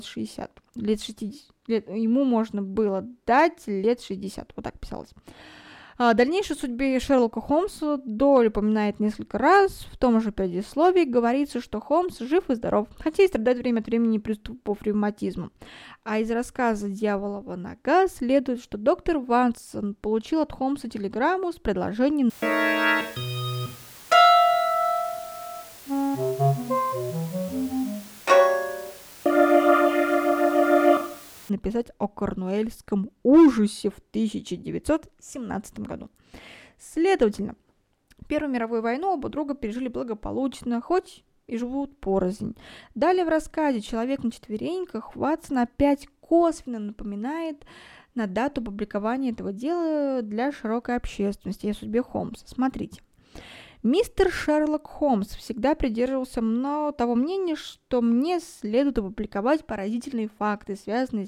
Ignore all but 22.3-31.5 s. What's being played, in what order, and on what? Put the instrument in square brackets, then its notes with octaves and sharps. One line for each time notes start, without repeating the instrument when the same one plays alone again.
[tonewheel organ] A3 D#4 A#4 C#5 E5
B2 D#6
[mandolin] E5 F5
[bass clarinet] C#4
C3
C#3
B3
C5
B2
E3
F#3
F2
C4
G#3
[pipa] G3 A#3 F#4 C#5
[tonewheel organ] D4 F4 D5 D#5 F5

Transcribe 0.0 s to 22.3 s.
60, лет 60, лет, ему можно было дать лет 60, вот так писалось. О дальнейшей судьбе Шерлока Холмса Доль упоминает несколько раз. В том же предисловии говорится, что Холмс жив и здоров, хотя и страдает время от времени приступов ревматизма. А из рассказа «Дьяволова нога» следует, что доктор Вансон получил от Холмса телеграмму с предложением